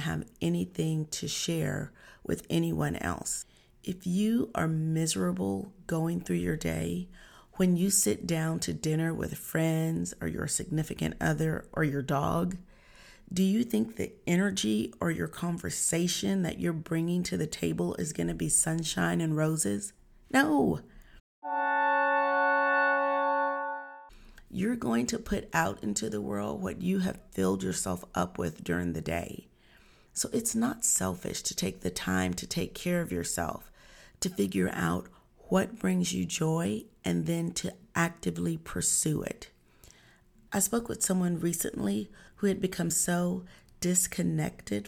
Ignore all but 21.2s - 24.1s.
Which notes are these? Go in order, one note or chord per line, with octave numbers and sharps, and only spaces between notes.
C#4 F#5 A5